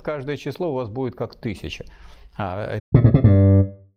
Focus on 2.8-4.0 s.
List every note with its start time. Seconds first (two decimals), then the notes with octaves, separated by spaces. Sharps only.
2.94 A#2
3.04 G#2
3.14 C3
3.24 G2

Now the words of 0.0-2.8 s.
каждое число у вас будет как тысяча, а